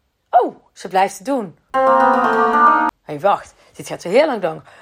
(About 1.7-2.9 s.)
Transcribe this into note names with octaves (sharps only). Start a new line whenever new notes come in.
C4
A#3
B3
A#3
A3
A#3
D4
D#4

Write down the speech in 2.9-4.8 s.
Hé, hey, wacht, dit gaat weer heel lang lang.